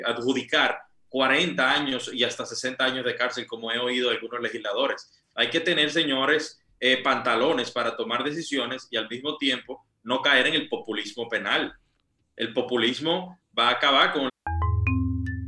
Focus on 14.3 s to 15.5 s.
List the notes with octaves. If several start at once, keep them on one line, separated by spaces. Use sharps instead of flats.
E2
G#2
C4
A6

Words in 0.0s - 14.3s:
eh, adjudicar 40 años y hasta 60 años de cárcel, como he oído algunos legisladores. Hay que tener, señores, eh, pantalones para tomar decisiones y al mismo tiempo no caer en el populismo penal. El populismo va a acabar con